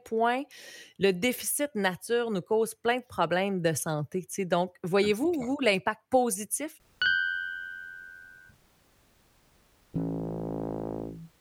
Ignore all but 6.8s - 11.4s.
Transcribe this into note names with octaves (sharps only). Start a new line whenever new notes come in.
F#6 G6
A1 E3 C#4